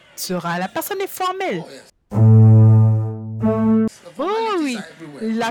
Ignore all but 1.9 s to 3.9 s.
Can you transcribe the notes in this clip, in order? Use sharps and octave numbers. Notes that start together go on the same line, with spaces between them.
A2
A3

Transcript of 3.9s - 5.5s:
Oh, Oh oui, la